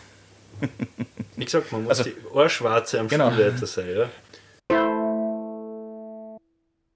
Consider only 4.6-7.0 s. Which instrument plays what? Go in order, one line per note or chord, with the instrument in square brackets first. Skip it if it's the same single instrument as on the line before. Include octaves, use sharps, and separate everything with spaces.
[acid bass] A3 [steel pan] E4 C5